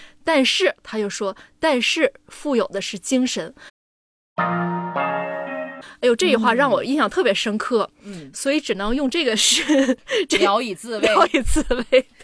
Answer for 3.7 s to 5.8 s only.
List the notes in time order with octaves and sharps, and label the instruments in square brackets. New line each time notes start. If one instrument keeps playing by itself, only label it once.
[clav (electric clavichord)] A#2 F4 D#5 [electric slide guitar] F3 [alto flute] A#5
[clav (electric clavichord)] C#3 [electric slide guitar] C#5 F5 A5 [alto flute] D#5
[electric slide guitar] C4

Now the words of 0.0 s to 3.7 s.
但是他又说，但是富有的是精神。